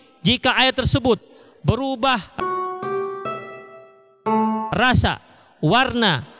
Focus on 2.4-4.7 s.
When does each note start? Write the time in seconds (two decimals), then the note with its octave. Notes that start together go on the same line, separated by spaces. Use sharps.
2.41 F#4
2.82 G4
3.25 E5
4.26 A3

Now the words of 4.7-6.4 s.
rasa, warna